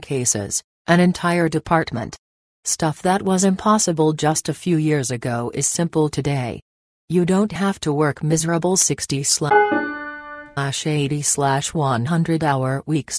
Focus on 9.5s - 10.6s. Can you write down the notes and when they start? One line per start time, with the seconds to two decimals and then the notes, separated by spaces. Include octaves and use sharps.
9.51 G#4 F#6
9.72 D4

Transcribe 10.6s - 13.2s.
80 100 hour weeks